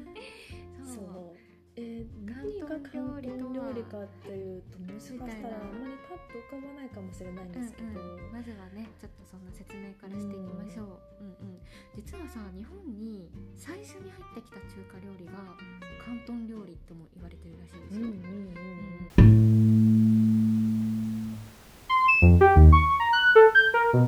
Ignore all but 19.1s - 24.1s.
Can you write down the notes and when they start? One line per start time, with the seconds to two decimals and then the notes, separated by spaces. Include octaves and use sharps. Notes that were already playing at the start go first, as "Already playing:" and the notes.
19.18 A2 A3
21.89 C6
22.08 E7
22.22 F2
22.41 G4
22.56 D#2
22.72 C#6
23.00 A#5
23.13 F#6
23.35 A4
23.55 G6
23.74 A#4
23.93 B2